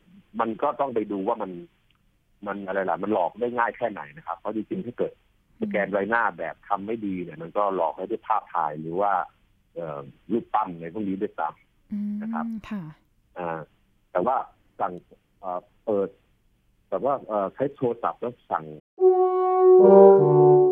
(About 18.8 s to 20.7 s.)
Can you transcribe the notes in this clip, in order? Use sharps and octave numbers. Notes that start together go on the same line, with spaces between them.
F#4
G3 A#4
D3 F#4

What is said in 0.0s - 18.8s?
มันก็ต้องไปดูว่ามันมันอะไรล่ะ มันหลอกได้ง่ายแค่ไหนนะครับเพราะจริงๆถ้าเกิดสแกนใบหน้าแบบทำไม่ดีเนี่ย มันก็หลอกให้ด้วยภาพถ่ายหรือว่าเอ่อรูปปั้นในพวกนี้ด้วยซ้ำนะครับค่ะอ่าแต่ว่าสั่งเปิดแต่ว่าใช้โทรศัพท์แล้วสั่ง